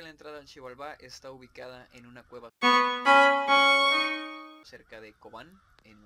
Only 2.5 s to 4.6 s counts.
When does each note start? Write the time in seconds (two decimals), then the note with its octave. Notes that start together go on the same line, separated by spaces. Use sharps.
2.62 B3 C#6
3.05 C#4 B5
3.48 C#4 C#6
3.91 D#4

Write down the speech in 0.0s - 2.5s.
la entrada al Xibalbá está ubicada en una cueva